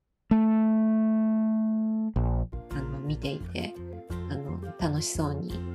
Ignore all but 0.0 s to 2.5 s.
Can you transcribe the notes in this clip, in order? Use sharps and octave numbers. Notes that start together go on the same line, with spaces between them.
A3
A#1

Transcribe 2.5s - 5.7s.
あの、見ていて、楽しそうに